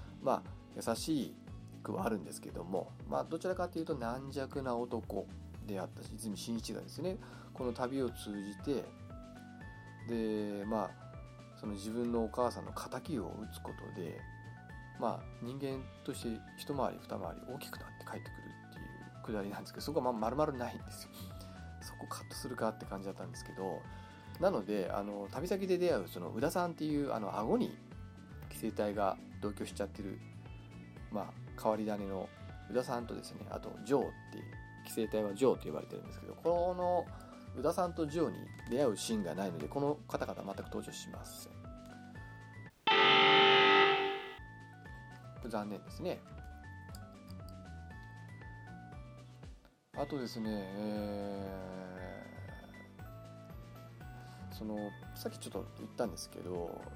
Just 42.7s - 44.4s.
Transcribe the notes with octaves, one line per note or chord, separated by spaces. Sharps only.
G4 A4